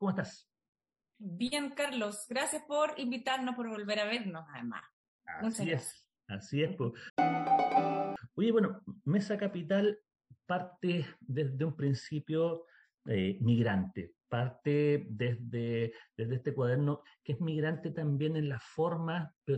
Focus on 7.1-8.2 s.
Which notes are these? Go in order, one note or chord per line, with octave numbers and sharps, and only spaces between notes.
E3 B3 D4 F#5
G5
F#5
G5
E3 G3 B3 D4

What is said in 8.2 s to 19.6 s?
Oye, bueno, Mesa Capital parte desde un principio eh, migrante, parte desde, desde este cuaderno que es migrante también en la forma, pero